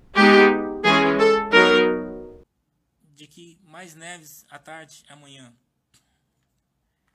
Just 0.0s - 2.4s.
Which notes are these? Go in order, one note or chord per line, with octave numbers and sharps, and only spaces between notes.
G#3 B3 D#4 G4
E3 G#3 C#4 G#4
A4
F#3 B3 D#4 A#4